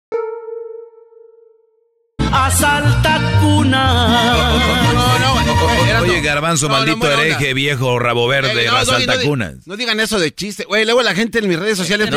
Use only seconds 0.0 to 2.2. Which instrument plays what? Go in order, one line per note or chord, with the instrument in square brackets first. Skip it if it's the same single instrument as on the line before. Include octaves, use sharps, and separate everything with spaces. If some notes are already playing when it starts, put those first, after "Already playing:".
[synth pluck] A4 A#4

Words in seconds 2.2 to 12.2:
Asalta cuna. No, no, güey, Erasmo. Oye, garbanzo, No, no, maldito hereje, viejo rabo verde, Eh, no, no, asalta no, no, cunas. No digan eso de chiste, güey. Luego la gente en mis redes sociales No.